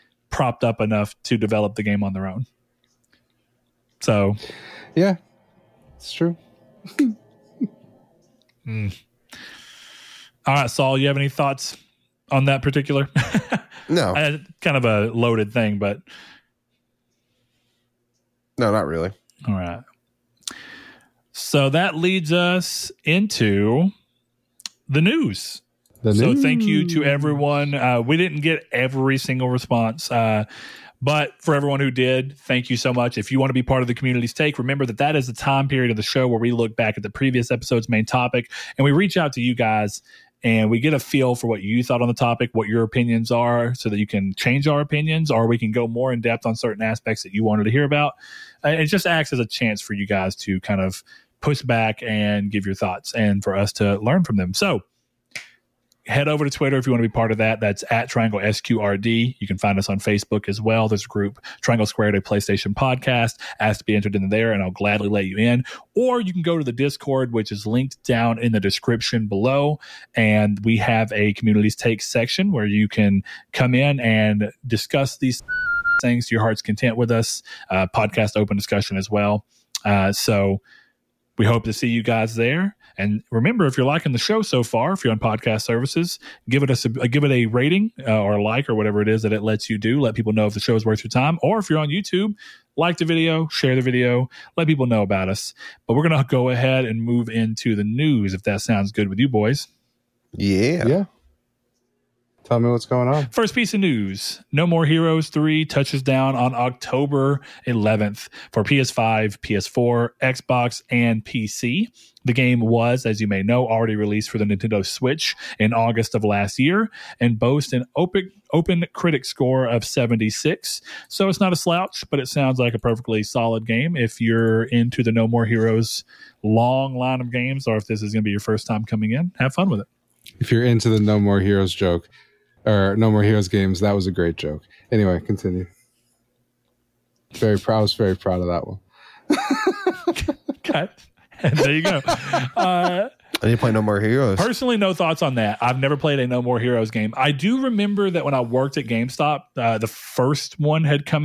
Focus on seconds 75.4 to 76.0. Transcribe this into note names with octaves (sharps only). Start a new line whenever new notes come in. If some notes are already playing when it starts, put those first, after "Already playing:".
F#6
F6
F6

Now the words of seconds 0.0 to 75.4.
propped up enough to develop the game on their own. So yeah, it's true. All right, Saul, you have any thoughts on that particular? No, Uh, kind of a loaded thing, but no, not really. all right. So that leads us into the news. The So thank you to everyone. Uh, we didn't get every single response, uh, but for everyone who did, thank you so much. If you want to be part of the community's take, remember that that is the time period of the show where we look back at the previous episode's main topic and we reach out to you guys and we get a feel for what you thought on the topic, what your opinions are, so that you can change our opinions or we can go more in depth on certain aspects that you wanted to hear about. Uh, it just acts as a chance for you guys to kind of push back and give your thoughts and for us to learn from them. So, head over to Twitter if you want to be part of that. That's at Triangle SQRD. You can find us on Facebook as well. There's a group, Triangle Squared, a PlayStation podcast. Ask to be entered in there, and I'll gladly let you in. Or you can go to the Discord, which is linked down in the description below. And we have a communities take section where you can come in and discuss these